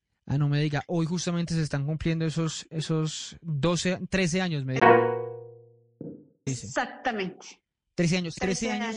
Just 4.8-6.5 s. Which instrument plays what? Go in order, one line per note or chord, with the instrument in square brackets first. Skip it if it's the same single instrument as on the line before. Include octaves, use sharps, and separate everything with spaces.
[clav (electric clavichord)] A#2 A#3 F#4 B4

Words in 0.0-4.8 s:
Ah, no me diga, hoy justamente se están cumpliendo esos, esos 12, 13 años, me